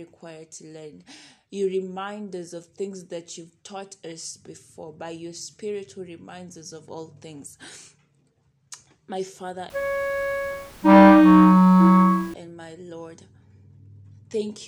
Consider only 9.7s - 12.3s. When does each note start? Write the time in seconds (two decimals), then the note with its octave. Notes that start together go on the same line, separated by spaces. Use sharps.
9.75 C#5
10.85 G3 D#4
11.21 F#3
11.80 E4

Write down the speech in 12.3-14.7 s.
and my Lord, thank